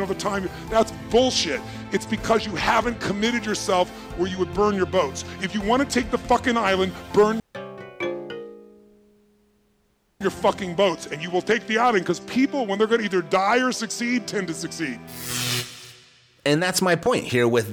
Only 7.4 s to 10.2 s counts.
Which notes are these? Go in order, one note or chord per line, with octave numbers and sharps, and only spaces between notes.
C3 G3 C#4 C#5
F#4 B4
D3 G#3 F4 C5
A#4 D#5